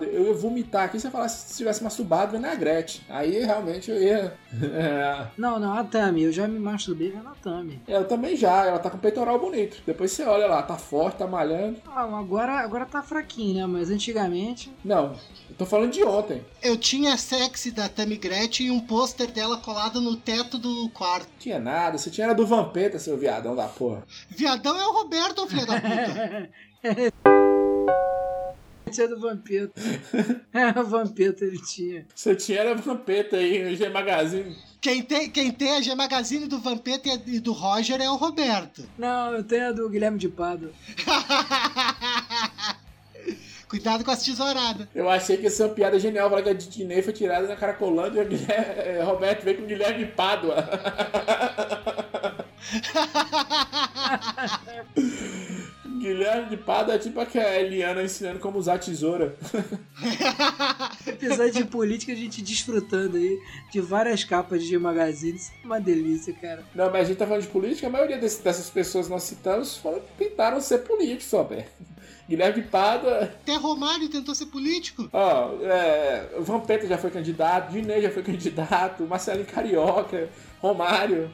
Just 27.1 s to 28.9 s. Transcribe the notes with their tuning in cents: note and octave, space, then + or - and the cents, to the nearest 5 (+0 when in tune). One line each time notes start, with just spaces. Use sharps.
D4 +25 G4 +30 B4 +25
C#5 -30 F#5 +0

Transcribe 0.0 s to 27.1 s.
Eu ia vomitar aqui se eu falasse se tivesse masturbado vendo a Gretchen. Aí realmente eu ia. É, Não, não, a Tammy. Eu já me masturbei vendo a Tammy. eu também já, ela tá com peitoral bonito. Depois você olha lá, tá forte, tá malhando. Ah, agora, agora tá fraquinho, né? Mas antigamente. Não, eu tô falando de ontem. Eu tinha a sexy da Tammy Gretchen e um pôster dela colado no teto do quarto. Tinha nada, você tinha era do Vampeta, seu viadão da porra. Viadão é o Roberto, filho da puta. É,